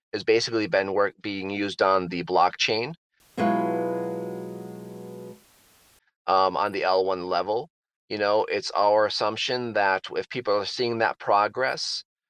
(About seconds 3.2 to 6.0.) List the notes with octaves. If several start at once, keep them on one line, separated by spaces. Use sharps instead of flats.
B2 F#3 G#3 E4 F4 B4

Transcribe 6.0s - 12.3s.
um, on the L1 level. You know, it's our assumption that if people are seeing that progress,